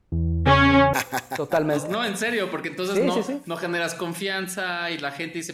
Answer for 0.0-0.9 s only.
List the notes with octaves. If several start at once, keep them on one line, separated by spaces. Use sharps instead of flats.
E2
C#3 C#4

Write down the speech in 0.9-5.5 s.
Totalmente. Pues no, en serio, porque entonces sí, no, sí, sí. no generas confianza y la gente dice,